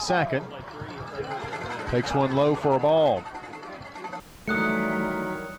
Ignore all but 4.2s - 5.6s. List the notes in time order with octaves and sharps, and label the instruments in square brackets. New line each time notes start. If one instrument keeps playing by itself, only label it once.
[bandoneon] D#3 F#3 [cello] E3 G3 [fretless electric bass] A3 [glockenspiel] D#6 F#6 C#7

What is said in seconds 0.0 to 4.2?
second. Takes one low for a ball.